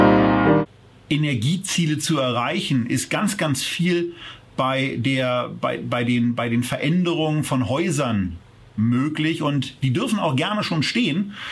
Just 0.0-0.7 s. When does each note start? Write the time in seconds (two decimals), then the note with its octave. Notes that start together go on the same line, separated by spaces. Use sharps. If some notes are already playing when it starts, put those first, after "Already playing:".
Already playing: C2 A#2 G3 C4 D#4
0.45 D#3 G3 D4